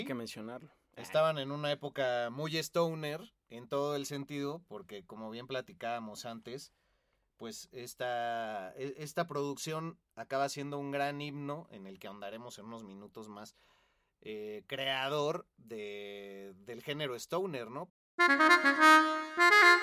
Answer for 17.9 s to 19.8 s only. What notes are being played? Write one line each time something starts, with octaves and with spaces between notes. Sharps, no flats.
F4
C#4
D#4
F4
C#4
D#4
F4
G#4
F4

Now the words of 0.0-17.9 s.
Hay que mencionarlo. Estaban en una época muy stoner en todo el sentido, porque como bien platicábamos antes, pues esta, e- esta producción acaba siendo un gran himno en el que ahondaremos en unos minutos más, eh, creador de, del género stoner, ¿no?